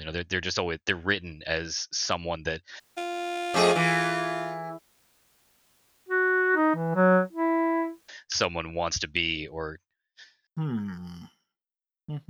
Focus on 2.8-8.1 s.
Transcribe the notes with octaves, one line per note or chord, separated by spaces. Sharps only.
F4
F2 A3 G#4
E3
F#4
D#4
E3
F#3
E4